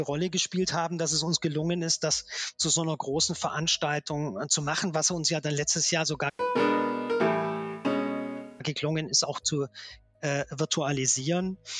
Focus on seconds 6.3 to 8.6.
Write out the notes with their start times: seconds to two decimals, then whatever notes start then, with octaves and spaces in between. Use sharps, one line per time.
6.39 B4
6.55 B2 G#3 B3 D4 A#4
7.10 A#4
7.20 A2 E3 G3 A4
7.85 B2 G#3 C#4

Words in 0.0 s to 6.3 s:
Rolle gespielt haben, dass es uns gelungen ist, das zu so einer großen Veranstaltung äh, zu machen, was uns ja dann letztes Jahr sogar